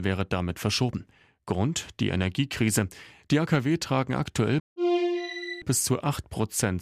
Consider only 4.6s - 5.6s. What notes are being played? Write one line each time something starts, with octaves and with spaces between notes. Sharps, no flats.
F4
B6